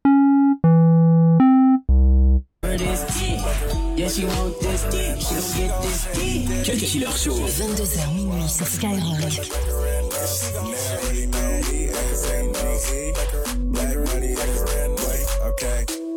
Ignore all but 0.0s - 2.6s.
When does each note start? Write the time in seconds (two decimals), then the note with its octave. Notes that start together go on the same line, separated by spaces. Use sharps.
0.05 C#4
0.64 E3
1.40 C4
1.89 C2